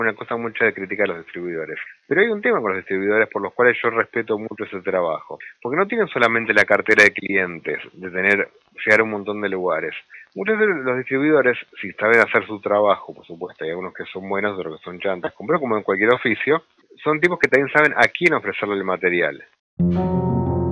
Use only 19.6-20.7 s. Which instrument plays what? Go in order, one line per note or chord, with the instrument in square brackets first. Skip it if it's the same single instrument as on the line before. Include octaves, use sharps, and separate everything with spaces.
[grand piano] F2 [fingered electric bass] F3
[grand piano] F#3
[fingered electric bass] F3
[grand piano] C3
[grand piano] F2 [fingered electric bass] A#3
[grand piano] F2 [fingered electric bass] C4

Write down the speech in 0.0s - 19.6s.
una cosa mucha de criticar a los distribuidores. Pero hay un tema con los distribuidores por los cuales yo respeto mucho ese trabajo, porque no tiene solamente la cartera de clientes, de tener, llegar a un montón de lugares. Muchos de los distribuidores, si saben hacer su trabajo, por supuesto, hay algunos que son buenos, otros que son chantas, como en cualquier oficio, son tipos que también saben a quién ofrecerle el material.